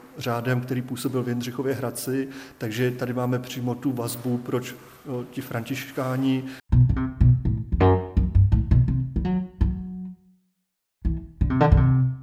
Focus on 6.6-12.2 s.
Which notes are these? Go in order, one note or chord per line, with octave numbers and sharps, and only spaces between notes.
B2
D3
C3
B2
A2
E2
F#2
F#2
G2
A2
B2
C3
G3
F#3
F#3
E3
D3
C3
D3
D3
C3